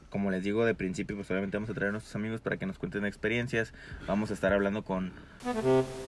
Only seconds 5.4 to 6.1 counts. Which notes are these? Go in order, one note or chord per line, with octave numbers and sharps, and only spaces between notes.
B3
A3
C3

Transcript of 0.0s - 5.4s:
Como les digo de principio, pues obviamente vamos a traer a nuestros amigos para que nos cuenten experiencias. Vamos a estar hablando con